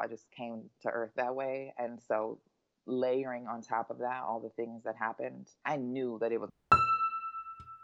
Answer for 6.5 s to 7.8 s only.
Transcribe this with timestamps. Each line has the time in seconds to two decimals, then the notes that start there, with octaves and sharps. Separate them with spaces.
6.72 E6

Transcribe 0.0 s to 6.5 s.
I just came to earth that way, and so layering on top of that all the things that happened i knew that it was